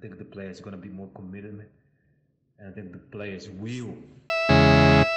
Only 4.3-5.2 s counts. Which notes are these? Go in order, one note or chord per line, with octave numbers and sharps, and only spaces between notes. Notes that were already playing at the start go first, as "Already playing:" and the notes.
Already playing: E5
E2 C#3 G#3